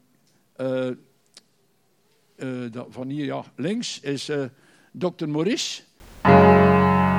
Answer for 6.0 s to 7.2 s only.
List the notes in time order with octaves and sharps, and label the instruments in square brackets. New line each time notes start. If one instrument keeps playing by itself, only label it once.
[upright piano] F#2 C#3 G#3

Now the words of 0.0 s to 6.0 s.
eh, eh, van hier ja, links is dokter Maurice.